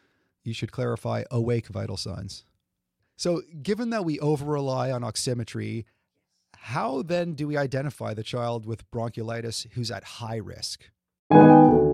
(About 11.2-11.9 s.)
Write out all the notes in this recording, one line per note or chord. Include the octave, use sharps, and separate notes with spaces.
D#3 G#3 B3 G#5
G#5
G5
D2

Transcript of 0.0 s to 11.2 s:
you should clarify awake vital signs. So, given that we over rely on oximetry, how then do we identify the child with bronchiolitis who's at high risk?